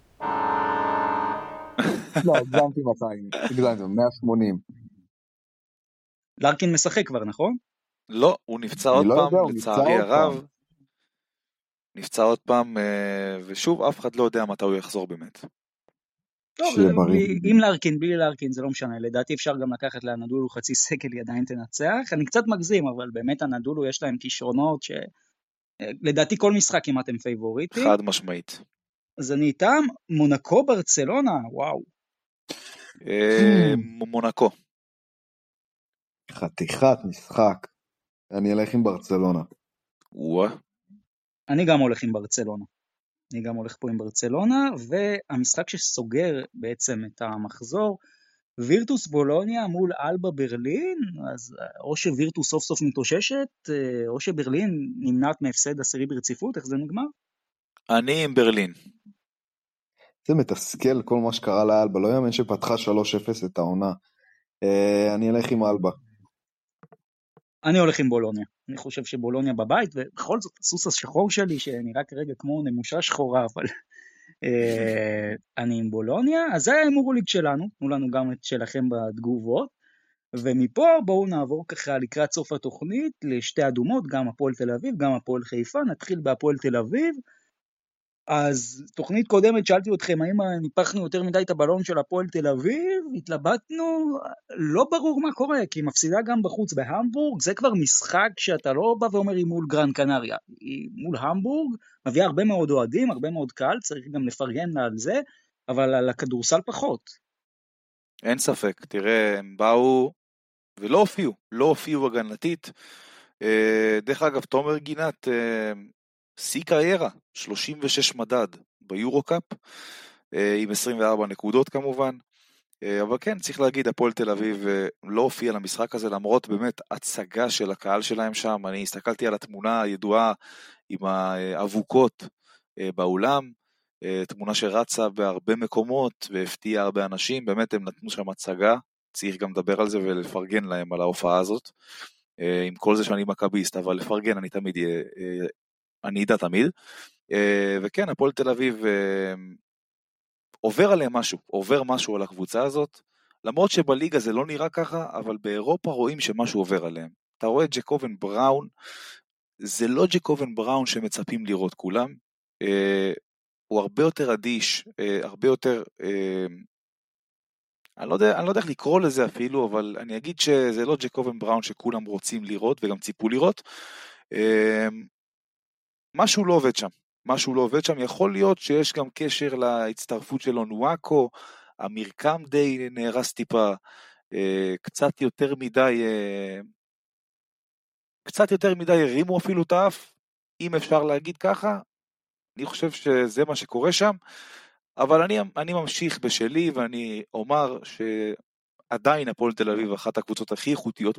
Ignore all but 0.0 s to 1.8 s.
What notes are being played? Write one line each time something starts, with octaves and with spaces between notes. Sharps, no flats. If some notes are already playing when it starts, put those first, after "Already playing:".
F#2 A2 D3 G#3 D4 D#4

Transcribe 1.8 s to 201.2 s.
לא, הגזמתי 200, הגזמתי, 180. לרקין משחק כבר, נכון? לא, הוא נפצע עוד לא פעם, יודע, לצערי הרב. נפצע עוד פעם, אה, ושוב, אף אחד לא יודע מתי הוא יחזור באמת. טוב, אם לארקין, בלי לארקין זה לא משנה, לדעתי אפשר גם לקחת לאנדולו חצי סקל, היא עדיין תנצח, אני קצת מגזים, אבל באמת אנדולו יש להם כישרונות ש... לדעתי כל משחק אם אתם פייבוריטים. חד משמעית. אז אני איתם, מונקו ברצלונה, וואו. אה, מונקו. חתיכת משחק. אני אלך עם ברצלונה. וואה. אני גם הולך עם ברצלונה. אני גם הולך פה עם ברצלונה, והמשחק שסוגר בעצם את המחזור, וירטוס בולוניה מול אלבה ברלין, אז או שווירטוס סוף סוף מתאוששת, או שברלין נמנעת מהפסד עשירי ברציפות, איך זה נגמר? אני עם ברלין. זה מתסכל כל מה שקרה לאלבה, לא יאמן שפתחה 3-0 את העונה. אה, אני אלך עם אלבה. אני הולך עם בולוניה. אני חושב שבולוניה בבית, ובכל זאת הסוס השחור שלי, שנראה כרגע כמו נמושה שחורה, אבל אה, אני עם בולוניה. אז זה ההימורוליג שלנו, תנו לנו גם את שלכם בתגובות. ומפה בואו נעבור ככה לקראת סוף התוכנית לשתי אדומות, גם הפועל תל אביב, גם הפועל חיפה. נתחיל בהפועל תל אביב. אז תוכנית קודמת שאלתי אתכם האם ניפחנו יותר מדי את הבלון של הפועל תל אביב, התלבטנו, לא ברור מה קורה, כי היא מפסידה גם בחוץ בהמבורג, זה כבר משחק שאתה לא בא ואומר היא מול גרן קנריה, היא מול המבורג, מביאה הרבה מאוד אוהדים, הרבה מאוד קהל, צריך גם לפרגן לה על זה, אבל על הכדורסל פחות. אין ספק, תראה, הם באו ולא הופיעו, לא הופיעו הגנתית. אה, דרך אגב, תומר גינת, אה, שיא קריירה, 36 מדד ביורו-קאפ, אה, עם 24 נקודות כמובן. אבל כן, צריך להגיד, הפועל תל אביב לא הופיע למשחק הזה, למרות באמת הצגה של הקהל שלהם שם. אני הסתכלתי על התמונה הידועה עם האבוקות באולם, תמונה שרצה בהרבה מקומות והפתיעה הרבה אנשים, באמת הם נתנו שם הצגה, צריך גם לדבר על זה ולפרגן להם על ההופעה הזאת. אה, עם כל זה שאני מכביסט, אבל לפרגן אני תמיד, אה, אני אדע תמיד. אה, וכן, הפועל תל אביב עובר עליהם משהו, עובר משהו על הקבוצה הזאת. למרות שבליגה זה לא נראה ככה, אבל באירופה רואים שמשהו עובר עליהם. אתה רואה את ג'קובן בראון, זה לא ג'קובן בראון שמצפים לראות כולם, הוא הרבה יותר אדיש, הרבה יותר אני לא, יודע, אני לא יודע איך לקרוא לזה אפילו, אבל אני אגיד שזה לא ג'קובן בראון שכולם רוצים לראות וגם ציפו לראות. משהו לא עובד שם, משהו לא עובד שם, יכול להיות שיש גם קשר להצטרפות של אונואקו, המרקם די נהרס טיפה, אה, קצת יותר מדי, אה, קצת יותר מדי הרימו אפילו את האף, אם אפשר להגיד ככה, אני חושב שזה מה שקורה שם. אבל אני, אני ממשיך בשלי ואני אומר שעדיין הפועל תל אביב אחת הקבוצות הכי איכותיות